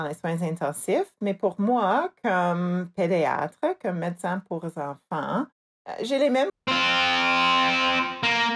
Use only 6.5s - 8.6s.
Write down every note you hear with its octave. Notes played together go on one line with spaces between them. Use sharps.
C4 F4
A#3